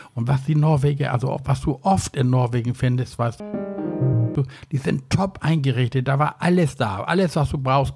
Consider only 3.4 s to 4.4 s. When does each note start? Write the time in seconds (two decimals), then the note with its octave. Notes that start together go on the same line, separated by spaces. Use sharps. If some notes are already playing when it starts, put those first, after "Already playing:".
Already playing: G#3
3.54 G3
3.78 D#3
3.84 F3
3.92 D#3
4.01 C3 F3
4.13 A#2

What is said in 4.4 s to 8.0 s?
du, die sind top eingerichtet. Da war alles da. Alles, was du brauchst.